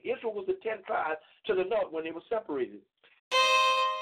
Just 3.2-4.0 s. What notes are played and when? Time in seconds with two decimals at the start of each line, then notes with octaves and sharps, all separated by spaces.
3.31 C5 D#5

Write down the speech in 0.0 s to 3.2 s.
Israel was the ten tribes to the north when they were separated.